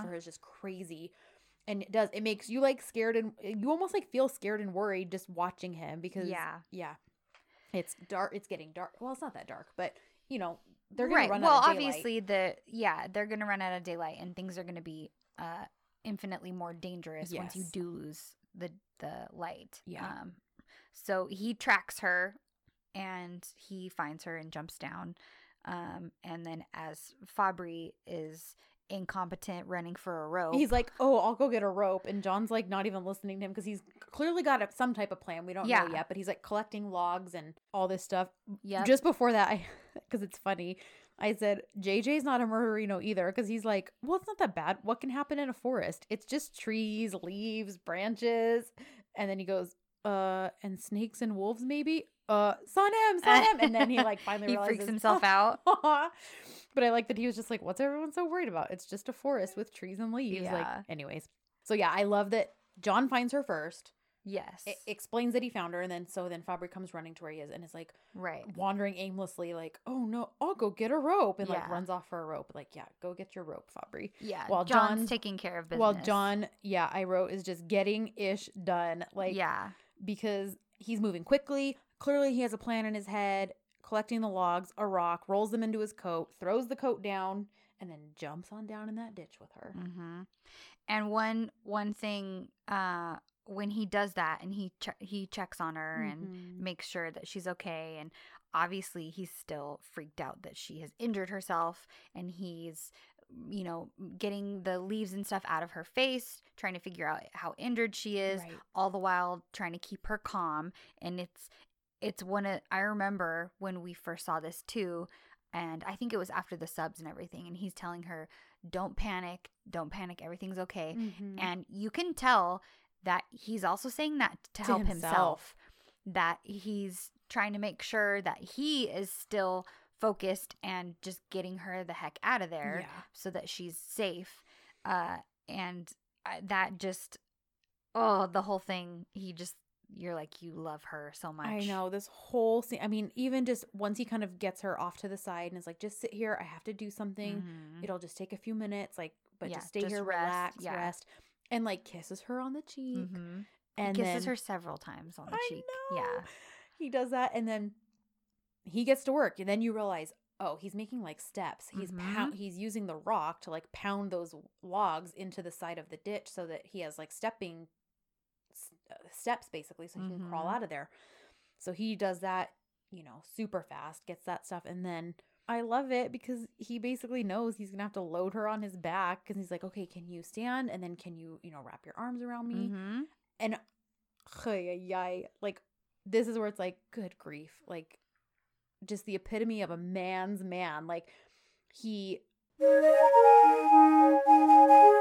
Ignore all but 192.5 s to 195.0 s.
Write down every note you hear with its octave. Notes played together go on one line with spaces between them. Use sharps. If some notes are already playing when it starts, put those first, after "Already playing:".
D#4 C#5
D#5
C#5
G#5
A#5
A#4 A#5
G#5
D#4
D#4
C#5
D#4 G#5
G#5
C#5
G#5
G#4